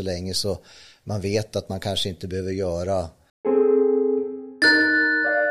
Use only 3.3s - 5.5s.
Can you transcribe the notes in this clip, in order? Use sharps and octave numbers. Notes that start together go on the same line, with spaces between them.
C4 G#4 A4
D#4 A#4 F#6 A6
D5 F5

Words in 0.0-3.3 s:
länge så man vet att man kanske inte behöver göra